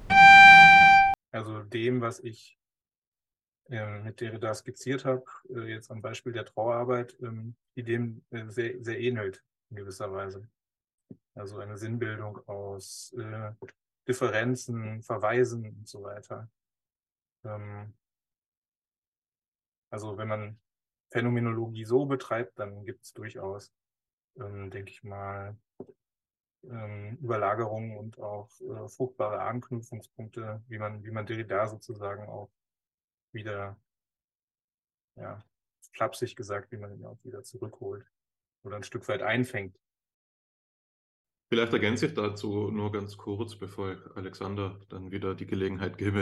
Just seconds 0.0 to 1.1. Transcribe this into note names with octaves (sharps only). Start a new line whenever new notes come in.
G5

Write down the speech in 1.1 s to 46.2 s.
also dem, was ich ähm, mit Derrida skizziert habe, äh, jetzt am Beispiel der Trauerarbeit, ähm, die dem äh, sehr, sehr ähnelt in gewisser Weise. Also eine Sinnbildung aus äh, Differenzen, Verweisen und so weiter. Ähm, also wenn man Phänomenologie so betreibt, dann gibt es durchaus, ähm, denke ich mal, Überlagerungen und auch äh, fruchtbare Anknüpfungspunkte, wie man, wie man Derrida sozusagen auch wieder, ja, flapsig gesagt, wie man ihn auch wieder zurückholt oder ein Stück weit einfängt. Vielleicht ergänze ich dazu nur ganz kurz, bevor ich Alexander dann wieder die Gelegenheit gebe,